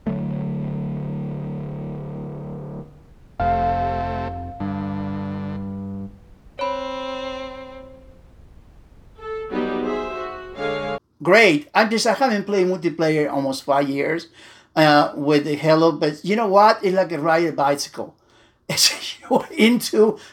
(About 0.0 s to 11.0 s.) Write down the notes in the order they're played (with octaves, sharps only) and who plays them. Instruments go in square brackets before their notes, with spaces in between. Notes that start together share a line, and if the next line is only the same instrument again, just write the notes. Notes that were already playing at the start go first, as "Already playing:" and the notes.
[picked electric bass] D3 F#3 A3
[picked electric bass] F1 [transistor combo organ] C3 A3 [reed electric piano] F5
[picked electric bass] G2 [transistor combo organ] D3
[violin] C4 [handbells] C#5 B5
[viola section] A4
F#3 G3 B3 D#4 G4 G#4
G#4 C5 E5
F#4
D3 G#3 C#5 F5 G#5